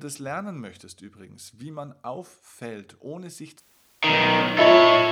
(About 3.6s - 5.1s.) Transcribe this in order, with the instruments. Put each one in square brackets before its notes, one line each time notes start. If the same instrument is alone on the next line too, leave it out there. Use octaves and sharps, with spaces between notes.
[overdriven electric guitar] B1 D#3
[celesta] F4 D#5 E5 [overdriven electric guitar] A4 C#5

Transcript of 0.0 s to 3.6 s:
das lernen möchtest übrigens, wie man auffällt, ohne sich